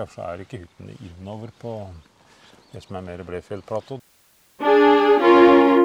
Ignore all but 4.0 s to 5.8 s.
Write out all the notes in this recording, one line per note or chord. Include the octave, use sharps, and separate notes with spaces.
D4 G#4
C#4 F4 A#4